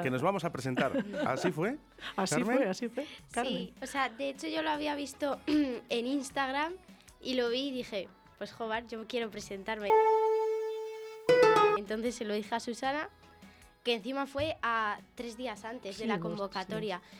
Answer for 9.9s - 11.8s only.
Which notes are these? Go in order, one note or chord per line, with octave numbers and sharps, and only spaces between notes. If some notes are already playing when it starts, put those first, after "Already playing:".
Already playing: A4
B4
A4
G#4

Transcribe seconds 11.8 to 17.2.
Entonces se lo dije a Susana, que encima fue a tres días antes Sí, de la convocatoria.